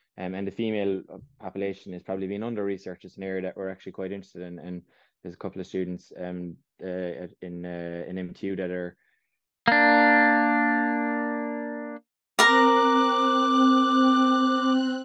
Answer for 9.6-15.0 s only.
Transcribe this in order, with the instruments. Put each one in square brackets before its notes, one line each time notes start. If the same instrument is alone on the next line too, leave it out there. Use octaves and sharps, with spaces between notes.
[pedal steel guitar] A#3 D4
[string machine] C4 F#6 [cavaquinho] A#4 A#5 [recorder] D6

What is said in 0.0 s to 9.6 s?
um, and the female population is probably being under researched. It's an area that we're actually quite interested in. And there's a couple of students um, uh, in uh, in MTU that are